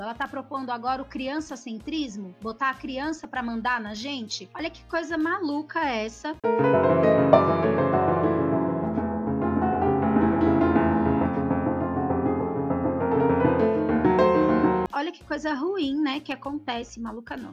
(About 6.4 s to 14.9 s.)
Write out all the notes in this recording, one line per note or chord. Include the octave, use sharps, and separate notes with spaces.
A3 A#4
C#3 B4
F#2
C5
E3
A3 D#5
C#3
F#2 D5
E3
A3 C#5
C#3 C5
F#2 F#4
E3 F4
A3 E4
C#3
F#2
E3
F1
E2
F1
C#3
F1 F4
E2
F#4
F1
C#3 G4
F1
E2 E4
F1
E4
C#3
F1 F4
E2
F1
C#3
F2
C#3
F2
F3
F2 F4
C#3 F#4
F2 G4
F3 G#4
F2 A4
C#3
F2
F3
F2 A#4
A4
C#3
A#4
F2
F3 B4
A3
D#3
D#2
F#3
A3 C5
D#3
D#2
F#3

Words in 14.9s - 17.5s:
Olha que coisa ruim, né? Que acontece. Maluca não.